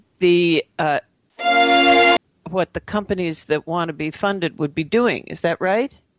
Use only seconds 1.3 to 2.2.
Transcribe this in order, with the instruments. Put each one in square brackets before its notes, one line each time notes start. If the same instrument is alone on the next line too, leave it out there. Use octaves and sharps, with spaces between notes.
[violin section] A#3 C#4 F4 F5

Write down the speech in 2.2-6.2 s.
what the companies that want to be funded would be doing. Is that right?